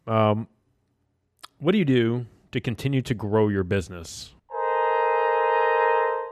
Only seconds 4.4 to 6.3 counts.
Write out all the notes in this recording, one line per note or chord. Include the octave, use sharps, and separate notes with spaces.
A4 A#4 C5 D#5 G#5 A#5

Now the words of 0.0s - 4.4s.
Um, what do you do to continue to grow your business?